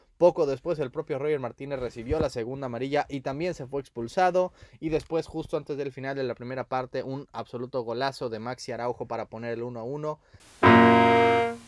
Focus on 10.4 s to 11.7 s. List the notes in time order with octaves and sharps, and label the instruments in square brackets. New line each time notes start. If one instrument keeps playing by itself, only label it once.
[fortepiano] F#2 A#2 [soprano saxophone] A#3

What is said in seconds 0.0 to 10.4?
poco después el propio Roger Martínez recibió la segunda amarilla y también se fue expulsado. Y después, justo antes del final de la primera parte, un absoluto golazo de Maxi Araujo para poner el 1 a 1.